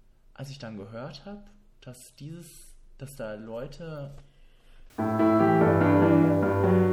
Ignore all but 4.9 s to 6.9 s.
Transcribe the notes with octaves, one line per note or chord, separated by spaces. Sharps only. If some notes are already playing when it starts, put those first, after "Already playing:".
A2 E4
A2 E4
E3 G4
G2 A4
G2 D4
E3 D4
G2
G2
F#3